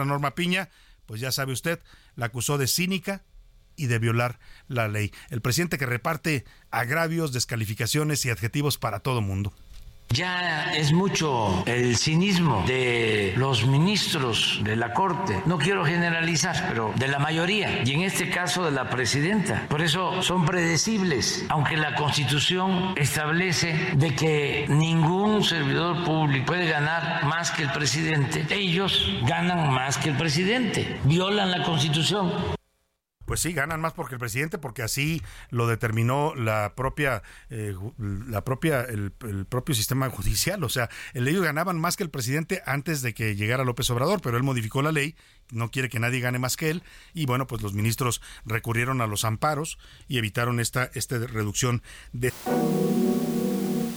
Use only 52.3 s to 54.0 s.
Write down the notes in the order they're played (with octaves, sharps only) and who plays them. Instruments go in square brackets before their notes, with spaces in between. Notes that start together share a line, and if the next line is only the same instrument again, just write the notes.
[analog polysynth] E3 F#3 G3 A#3 B3 F#4